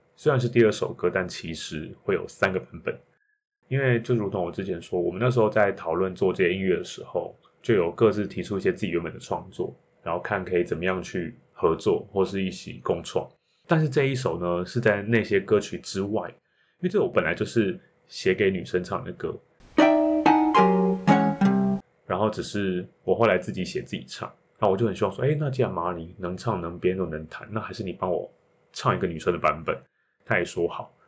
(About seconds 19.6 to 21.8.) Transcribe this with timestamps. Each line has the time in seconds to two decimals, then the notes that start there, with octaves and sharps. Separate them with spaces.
19.78 D#4 D5 E5 G5
20.26 D#4 E4 F#5 G#5 A5
20.55 F#3 G4 A#4 G#5 C6
21.07 E3 G#3 C#4 C#5 F#5
21.41 C3 G3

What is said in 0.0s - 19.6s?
虽然是第二首歌，但其实会有三个版本。因为就如同我之前说，我们那时候在讨论做这些音乐的时候，就有各自提出一些自己原本的创作，然后看可以怎么样去合作或是一起共创。但是这一首呢，是在那些歌曲之外，因为这首本来就是写给女生唱的歌，